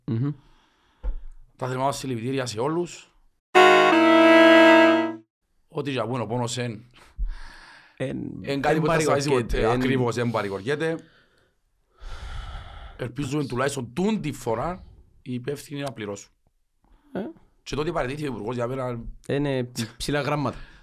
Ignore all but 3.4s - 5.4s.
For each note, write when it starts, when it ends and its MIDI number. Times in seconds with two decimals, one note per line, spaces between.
3.55 3.92 51
3.55 3.92 56
3.55 3.92 65
3.55 3.92 66
3.92 5.16 46
3.92 5.16 63
3.92 5.16 64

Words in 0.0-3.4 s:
Μμμ. Τα θερμά μας συλληπιτήρια σε όλους.